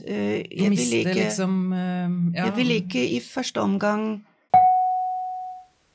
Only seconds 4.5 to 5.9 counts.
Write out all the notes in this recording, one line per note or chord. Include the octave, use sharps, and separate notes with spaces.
F#5